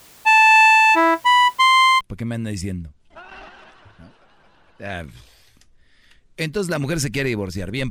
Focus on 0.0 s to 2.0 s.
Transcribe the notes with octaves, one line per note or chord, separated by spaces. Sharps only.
A5
E4
B5
C6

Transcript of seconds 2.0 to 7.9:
¿Para qué me anda diciendo? Entonces la mujer se quiere divorciar, bien